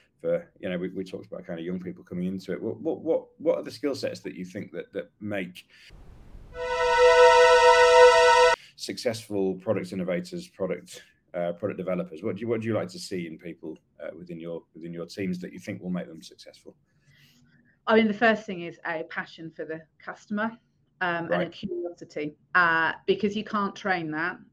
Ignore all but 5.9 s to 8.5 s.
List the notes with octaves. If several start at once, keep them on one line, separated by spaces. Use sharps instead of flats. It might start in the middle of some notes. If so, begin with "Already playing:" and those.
B4 E5 A#5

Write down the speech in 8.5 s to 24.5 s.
successful product innovators, product uh, product developers? What do you what do you like to see in people uh, within your within your teams that you think will make them successful? I mean, the first thing is a passion for the customer um, right. and a curiosity uh, because you can't train that.